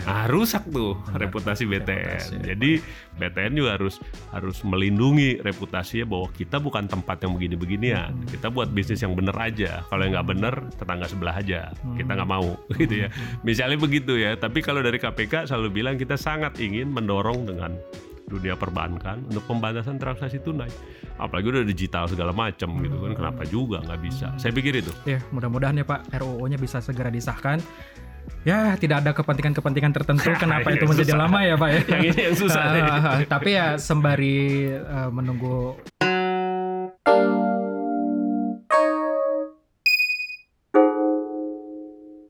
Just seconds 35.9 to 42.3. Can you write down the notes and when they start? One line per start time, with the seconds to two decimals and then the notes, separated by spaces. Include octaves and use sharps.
36.01 F#3
37.06 G3 A#3 D4 F5
38.71 D#4 C#5 D#5
39.86 D#7
40.74 D#4 F4 G#4 A4 C5 F#5